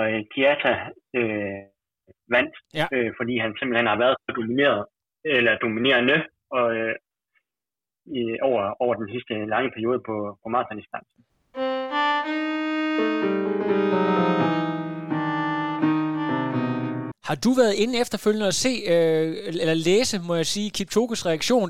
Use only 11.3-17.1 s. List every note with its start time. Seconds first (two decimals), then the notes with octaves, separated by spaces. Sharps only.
11.56 C4
11.92 D4
12.27 D#4
12.98 A3
13.22 G3
13.45 G#3
13.60 G#3
13.68 G3 D#4
13.92 F#3
14.07 F#3
14.16 F3
14.40 E3
15.11 D#3 D4
15.81 D#3 D#4
16.17 D4
16.29 C3
16.52 B2 D#4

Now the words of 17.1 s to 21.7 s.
Har du været inde efterfølgende og se, øh, eller læse, må jeg sige, Kipchoges reaktion?